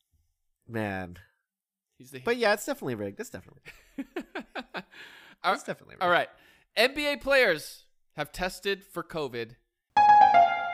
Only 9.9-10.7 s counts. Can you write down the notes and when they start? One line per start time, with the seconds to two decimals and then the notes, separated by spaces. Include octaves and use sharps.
9.97 G#5
10.09 G#5
10.21 G5
10.34 F5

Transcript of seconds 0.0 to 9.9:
man. He's the But yeah, it's definitely rigged. It's definitely. All- It's definitely rigged. All right. NBA players have tested for COVID,